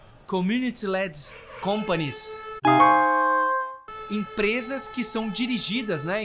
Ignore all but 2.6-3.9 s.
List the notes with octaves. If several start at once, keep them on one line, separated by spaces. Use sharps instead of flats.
C3 D#4 F5 G#5 D#6
C5 C#6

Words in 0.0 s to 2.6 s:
community-led companies.